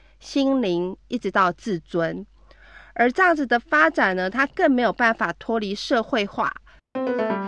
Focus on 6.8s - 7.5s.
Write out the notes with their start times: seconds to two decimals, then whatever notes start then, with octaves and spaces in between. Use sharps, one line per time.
6.95 C4
7.07 B3
7.19 A3
7.30 G3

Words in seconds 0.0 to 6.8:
心灵，一直到自尊。而这样子的发展呢，他更没有办法脱离社会化。